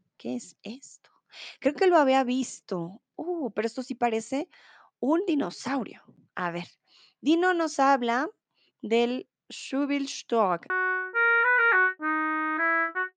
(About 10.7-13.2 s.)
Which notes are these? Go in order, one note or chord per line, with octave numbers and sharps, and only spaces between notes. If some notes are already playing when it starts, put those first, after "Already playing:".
Already playing: F#4
A#4
B4
A#4
F#4
D#4
E4
F#4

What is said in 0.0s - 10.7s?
¿Qué es esto? Creo que lo había visto. Uh, pero esto sí parece un dinosaurio. A ver, Dino nos habla del Schubelstock.